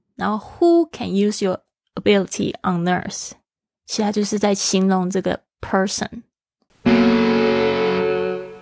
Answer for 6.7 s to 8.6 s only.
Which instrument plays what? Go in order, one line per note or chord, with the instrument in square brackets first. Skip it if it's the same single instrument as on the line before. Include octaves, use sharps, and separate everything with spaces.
[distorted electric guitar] F#2 C#3 [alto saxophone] F#3 [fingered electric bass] A#3 B3 [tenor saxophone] A4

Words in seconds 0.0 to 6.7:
然后 who can use your ability on earth，其他就是在形容这个 person